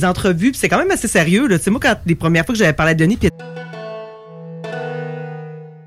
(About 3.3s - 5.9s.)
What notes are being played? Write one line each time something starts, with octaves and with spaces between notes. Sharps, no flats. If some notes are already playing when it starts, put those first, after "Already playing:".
Already playing: E3
B3
B3
A3
E3
A3
D#3 B3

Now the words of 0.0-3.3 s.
entrevues, puis c'est quand même assez sérieux. Là. Tu sais, moi, quand les premières fois que j'avais parlé à Denis, puis il a